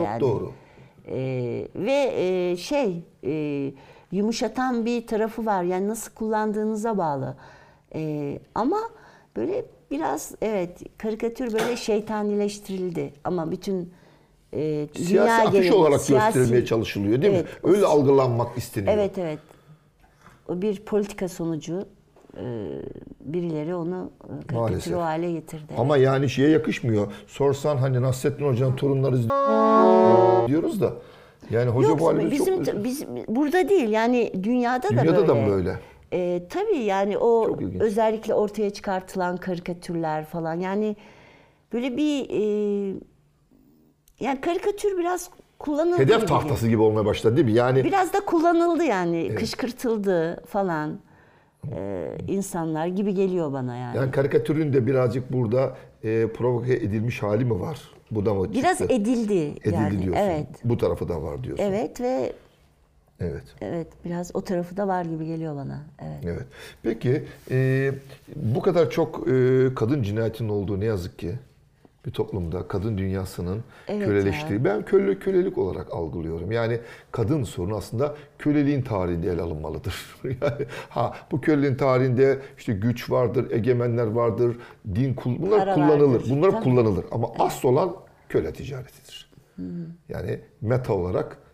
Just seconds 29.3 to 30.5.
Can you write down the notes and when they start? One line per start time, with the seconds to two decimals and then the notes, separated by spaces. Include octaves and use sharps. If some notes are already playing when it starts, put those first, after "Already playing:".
Already playing: C#4
29.47 A3
29.75 F#3
30.04 A#2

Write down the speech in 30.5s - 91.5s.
diyoruz da. Yani hoca Yok bu halde bizim çok... biz burada değil yani dünyada, Dünyada da da böyle. mı böyle? E, tabii yani o özellikle ortaya çıkartılan karikatürler falan yani böyle bir e, yani karikatür biraz kullanıldı Hedef gibi. tahtası gibi olmaya başladı değil mi? Yani Biraz da kullanıldı yani. Kışkırtıldı falan. Ee, insanlar gibi geliyor bana yani. yani karikatürün de birazcık burada e, provoke edilmiş hali mi var? Bu da mı Biraz çıktı? edildi, Edildi yani. diyorsun. Evet. Bu tarafı da var diyorsun. Evet ve Evet. evet biraz o tarafı da var gibi geliyor bana. Evet. Evet. Peki e, bu kadar çok e, kadın cinayetinin olduğu ne yazık ki bir toplumda kadın dünyasının Evet köleleştiği. Ben köle kölelik olarak algılıyorum. Yani kadın sorunu aslında köleliğin tarihinde ele alınmalıdır. yani ha bu köleliğin tarihinde işte güç vardır, egemenler vardır, din kul bunlar Para kullanılır. vardır. Bunlar Tabii. kullanılır ama asıl olan köle ticaretidir. Yani meta olarak